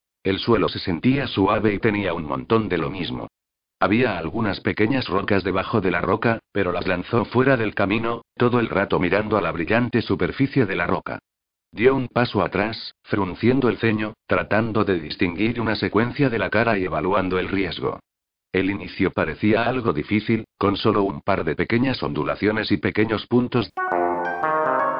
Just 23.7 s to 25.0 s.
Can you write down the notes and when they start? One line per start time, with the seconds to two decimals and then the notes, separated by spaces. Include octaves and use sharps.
23.77 F#4
23.92 F2
24.25 G5
24.43 D#3
24.66 C3
24.79 C#5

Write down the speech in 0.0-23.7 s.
El suelo se sentía suave y tenía un montón de lo mismo. Había algunas pequeñas rocas debajo de la roca, pero las lanzó fuera del camino, todo el rato mirando a la brillante superficie de la roca. Dio un paso atrás, frunciendo el ceño, tratando de distinguir una secuencia de la cara y evaluando el riesgo. El inicio parecía algo difícil, con solo un par de pequeñas ondulaciones y pequeños puntos